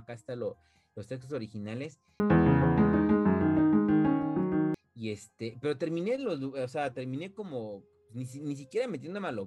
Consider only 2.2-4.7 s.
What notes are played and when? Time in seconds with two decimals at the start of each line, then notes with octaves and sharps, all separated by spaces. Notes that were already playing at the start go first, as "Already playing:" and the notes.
Already playing: G#3
2.30 E2
2.46 C#3
2.61 E2
2.77 G#3
2.93 D#4
3.09 G#3
3.25 F#2
3.41 D#3
3.57 D#4
3.73 G#3
3.88 D#3
4.05 C#4
4.20 D#3
4.36 F#3
4.52 D#3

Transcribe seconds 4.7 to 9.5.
y este, pero terminé los, o sea, terminé como, ni, ni, siquiera metiéndome a lo